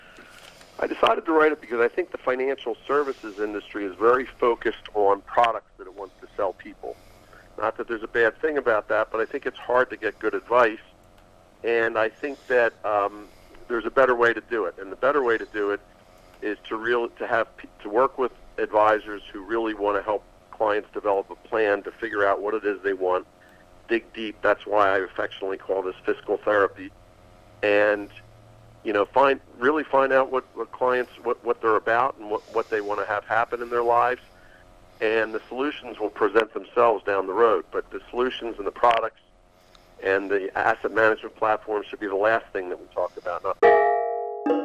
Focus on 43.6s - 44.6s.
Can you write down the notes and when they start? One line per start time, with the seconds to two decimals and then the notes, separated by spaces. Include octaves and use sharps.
43.63 G#4 A#4 E5 F5 G#5
44.46 D4 B4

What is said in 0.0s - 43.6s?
I decided to write it because I think the financial services industry is very focused on products that it wants to sell people. Not that there's a bad thing about that, but I think it's hard to get good advice. And I think that um, there's a better way to do it. And the better way to do it is to real to have to work with advisors who really want to help clients develop a plan to figure out what it is they want, dig deep. That's why I affectionately call this fiscal therapy, and you know, find really find out what, what clients what, what they're about and what, what they want to have happen in their lives, and the solutions will present themselves down the road. But the solutions and the products and the asset management platform should be the last thing that we talk about, not